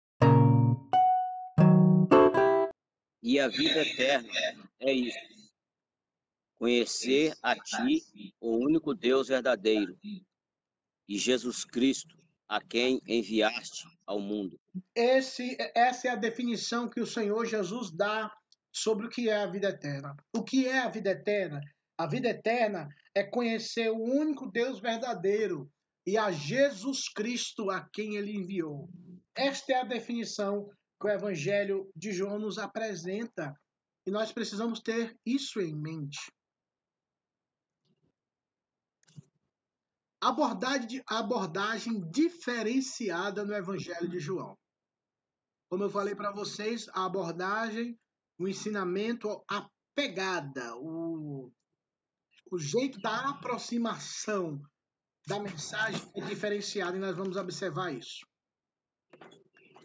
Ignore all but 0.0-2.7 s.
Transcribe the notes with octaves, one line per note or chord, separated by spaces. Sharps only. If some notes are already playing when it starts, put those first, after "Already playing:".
A#2 C#3 A#4 A#5
F#5
D#3 F#3
D4 E4 F#4 A4 C5
E4 G4